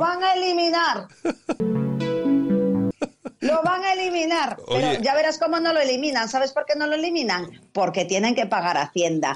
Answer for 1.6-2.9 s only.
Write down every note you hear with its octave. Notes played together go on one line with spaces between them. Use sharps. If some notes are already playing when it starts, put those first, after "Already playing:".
Already playing: C#3 F#3 A3 A4 B4
C#3
E4 B4
C#4
G3
A2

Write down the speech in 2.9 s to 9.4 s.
Lo van a eliminar, Oye. pero ya verás cómo no lo eliminan. ¿Sabes por qué no lo eliminan? Porque tienen que pagar Hacienda.